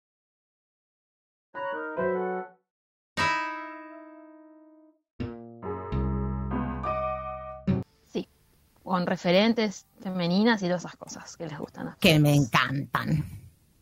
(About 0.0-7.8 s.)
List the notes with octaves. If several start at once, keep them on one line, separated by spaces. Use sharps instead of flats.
C#5 A#5 B5 F#6
D#4 A#4
F#3 B4 C5 E5
C#4 A4 F#5
D#4 E4 E5
A#2
F#2 G#4
C2
C#2 B3
D#5 F#5 D6
G#2 C3 F#3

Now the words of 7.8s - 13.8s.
Sí. Con referentes femeninas y todas esas cosas que les gustan. a Que me encantan.